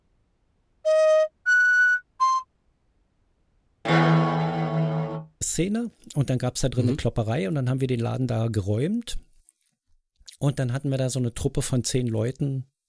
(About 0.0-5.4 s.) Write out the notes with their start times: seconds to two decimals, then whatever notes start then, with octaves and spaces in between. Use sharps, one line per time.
0.85 D#5
1.46 F#6
2.20 C6
3.85 D#2 A2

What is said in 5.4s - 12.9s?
Szene und dann gab's da drin eine Mhm. Klopperei und dann haben wir den Laden da geräumt und dann hatten wir da so eine Truppe von zehn Leuten,